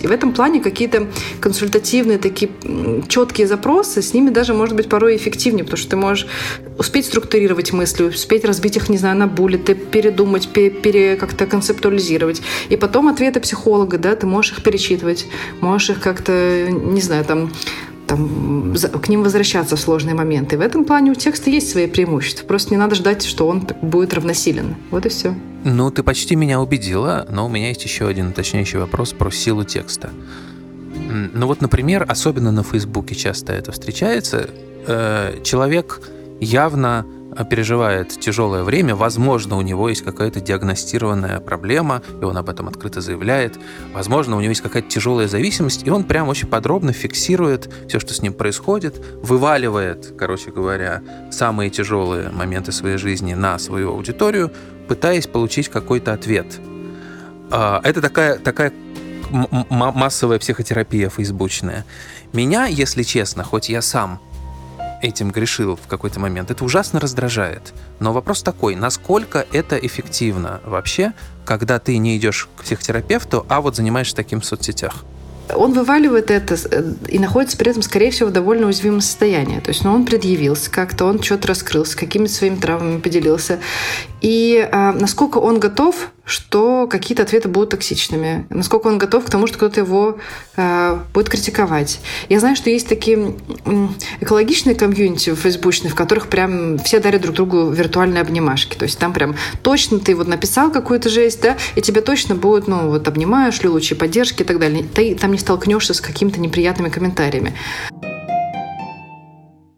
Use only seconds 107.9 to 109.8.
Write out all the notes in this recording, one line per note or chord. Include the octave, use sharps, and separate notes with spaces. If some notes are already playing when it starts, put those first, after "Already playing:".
Already playing: F2 D#3
D#5
F5
G5
A5